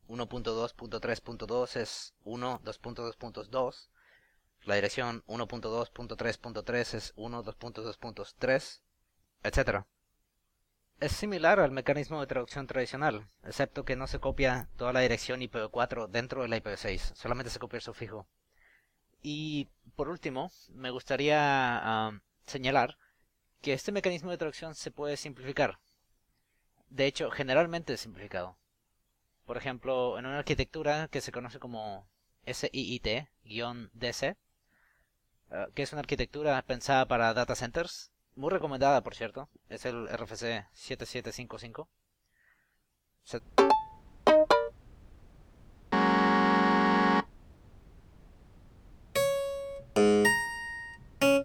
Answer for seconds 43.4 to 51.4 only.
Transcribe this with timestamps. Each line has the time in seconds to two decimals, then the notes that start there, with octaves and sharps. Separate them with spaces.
43.58 C#4 G4 A4
43.70 A5
44.27 D#4 D#5
44.50 A#4 D5 B5
45.92 F#3 G#3 A#3 C#4
49.16 C#5
49.96 G#2
50.25 A#5
51.22 C#4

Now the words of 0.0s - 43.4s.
1.2.3.2 es 1, 2.2.2. La dirección 1.2.3.3 es 1, 2.2.3, etc. Es similar al mecanismo de traducción tradicional, excepto que no se copia toda la dirección IPv4 dentro de la IPv6, solamente se copia el sufijo. Y por último, me gustaría señalar que este mecanismo de traducción se puede simplificar de hecho, generalmente es simplificado. Por ejemplo, en una arquitectura que se conoce como SIIT-DC, eh, que es una arquitectura pensada para data centers, muy recomendada por cierto, es el RFC 7755. Se